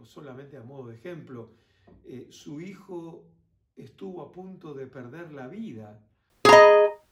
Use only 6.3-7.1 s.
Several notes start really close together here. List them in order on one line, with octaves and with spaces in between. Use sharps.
G#4 A#5 D#5